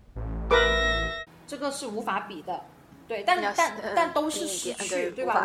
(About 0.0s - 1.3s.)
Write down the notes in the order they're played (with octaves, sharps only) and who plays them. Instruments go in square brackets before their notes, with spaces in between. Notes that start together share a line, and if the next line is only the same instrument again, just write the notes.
[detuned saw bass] A1
[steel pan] A#4 B4 D6 [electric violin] E5 A#6